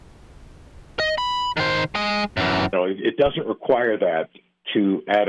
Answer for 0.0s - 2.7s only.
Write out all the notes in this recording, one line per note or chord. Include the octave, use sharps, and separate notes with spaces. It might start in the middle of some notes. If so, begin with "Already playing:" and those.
D#5
B5
D#3 C5
G#3 D#5
F#2 E3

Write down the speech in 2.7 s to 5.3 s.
know, it, it doesn't require that to add